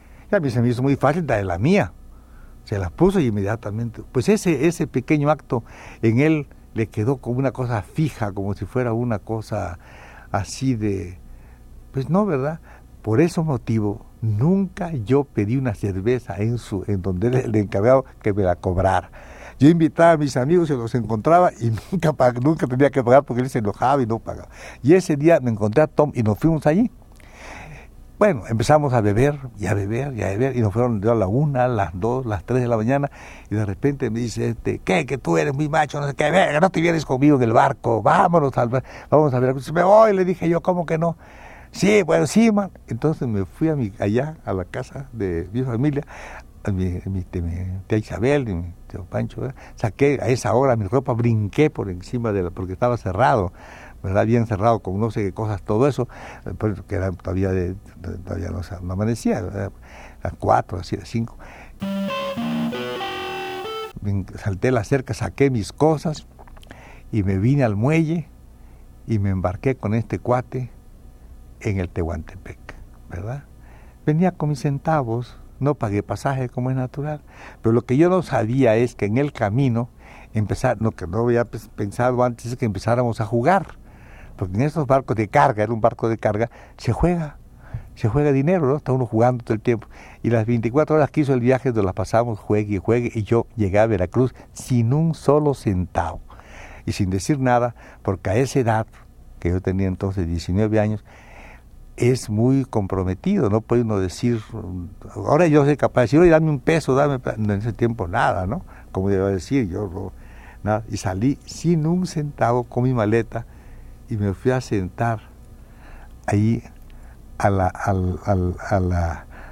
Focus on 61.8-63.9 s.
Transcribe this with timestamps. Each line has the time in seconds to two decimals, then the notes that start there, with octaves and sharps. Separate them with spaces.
61.82 G3
62.08 C#5 C6
62.37 E3 A#3
62.73 F#4 B4
62.96 F#4 G5
63.65 A4